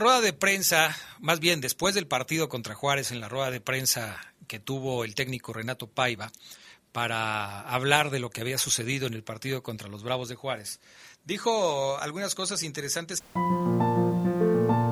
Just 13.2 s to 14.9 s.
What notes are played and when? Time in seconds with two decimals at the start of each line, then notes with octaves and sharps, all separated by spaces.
13.35 F3 B5
13.50 F3
13.66 A#2
13.80 A#2 A5
13.96 F3
14.11 F3
14.25 F3
14.40 A3
14.54 A#2
14.69 A#2 A5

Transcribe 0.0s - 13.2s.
rueda de prensa, más bien después del partido contra Juárez en la rueda de prensa que tuvo el técnico Renato Paiva para hablar de lo que había sucedido en el partido contra los Bravos de Juárez, dijo algunas cosas interesantes